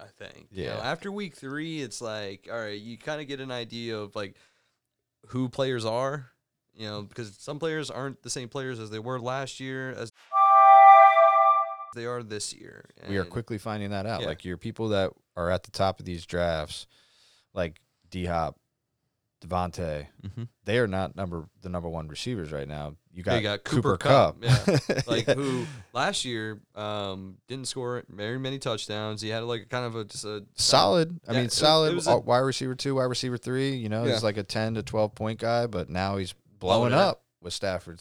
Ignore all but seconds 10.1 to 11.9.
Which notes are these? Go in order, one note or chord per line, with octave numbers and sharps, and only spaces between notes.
E5 G5 D6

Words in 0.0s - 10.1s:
I think. You know, Yeah. after week three, it's like all right, you kind of get an idea of like who players are. You know, because some players aren't the same players as they were last year as